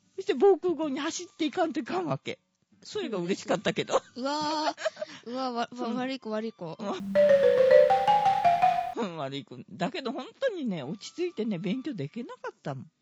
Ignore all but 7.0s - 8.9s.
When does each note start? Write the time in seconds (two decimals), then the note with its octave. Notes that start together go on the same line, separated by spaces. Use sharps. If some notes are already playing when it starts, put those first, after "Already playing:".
Already playing: G3
7.15 D5
7.29 C#5
7.43 B4
7.57 C5
7.71 D5
7.90 G5
8.08 G#5
8.25 G5
8.45 F5
8.62 F#5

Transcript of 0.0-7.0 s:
そして防空壕に走っていかんといかんわけ。それが嬉しかったけど。うわぁ。うわわ、わ、うん悪い子悪い子。